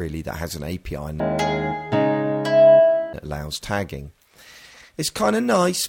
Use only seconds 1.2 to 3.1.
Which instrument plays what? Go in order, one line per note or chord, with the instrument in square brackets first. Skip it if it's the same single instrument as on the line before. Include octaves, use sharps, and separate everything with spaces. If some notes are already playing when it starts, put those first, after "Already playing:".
Already playing: [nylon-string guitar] D#2 D#3 G#3 C#4 E4
[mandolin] G#4
[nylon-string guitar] C#3 G#3 D#4
[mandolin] E4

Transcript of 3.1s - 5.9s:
that allows tagging. It's kind of nice,